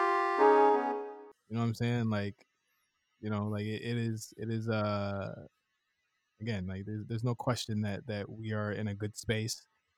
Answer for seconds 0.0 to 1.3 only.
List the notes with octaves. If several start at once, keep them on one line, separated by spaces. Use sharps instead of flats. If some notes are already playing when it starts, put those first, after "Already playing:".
Already playing: F4 G4
C#4 D#4 G#4
B3 C#4